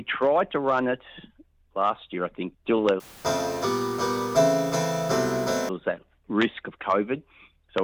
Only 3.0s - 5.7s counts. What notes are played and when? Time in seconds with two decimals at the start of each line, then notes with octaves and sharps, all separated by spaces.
3.25 F2 C#3 F3 A3 C4
3.62 A#2 G3 B3
3.99 A#2 G3 B3
4.35 C#3 E3 A3 C4
4.72 C#3 E3 A3 C4
5.10 C2 B2 F#3 A3 C4
5.46 B2 F#3 A3 C4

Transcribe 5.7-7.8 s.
was that risk of COVID. So